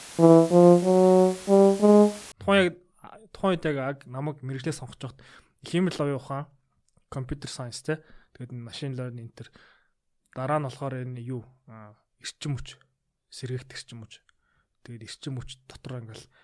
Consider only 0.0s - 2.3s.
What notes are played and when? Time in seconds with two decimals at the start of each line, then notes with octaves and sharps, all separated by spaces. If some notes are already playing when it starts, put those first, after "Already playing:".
0.19 E3
0.51 F3
0.83 F#3
1.48 G3
1.81 G#3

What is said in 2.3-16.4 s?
Тухайн яг тухайн үед яг намайг мэрэгчлээ сонгож байхад химэл лоо ухаан компьютер сайенс те. Тэгээд машин learning төр дараа нь болохоор энэ юу? Эрчим хүч. Сэргийгт эрчим хүч. Тэгээд эрчим хүч дотор ингээл